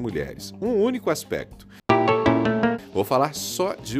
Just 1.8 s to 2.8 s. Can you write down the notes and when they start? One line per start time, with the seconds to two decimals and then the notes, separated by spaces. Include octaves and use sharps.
1.89 A#2 E4 G4
2.08 A4 C#5
2.26 A#2 C#4 E4
2.45 A3
2.63 A#3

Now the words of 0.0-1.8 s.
mulheres. Um único aspecto.